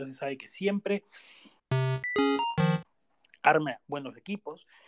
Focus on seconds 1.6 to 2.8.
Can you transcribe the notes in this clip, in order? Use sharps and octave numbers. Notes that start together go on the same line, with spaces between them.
C3
B6
C#4 G#4
A#5
D#3 F3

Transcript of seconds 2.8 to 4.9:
arma buenos equipos